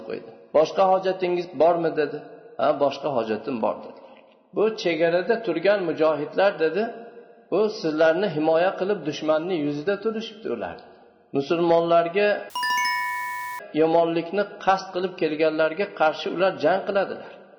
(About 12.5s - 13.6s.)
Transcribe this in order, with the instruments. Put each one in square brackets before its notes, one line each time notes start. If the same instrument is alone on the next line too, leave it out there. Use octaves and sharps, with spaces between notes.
[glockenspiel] B5
A6
B5
C#7
A#6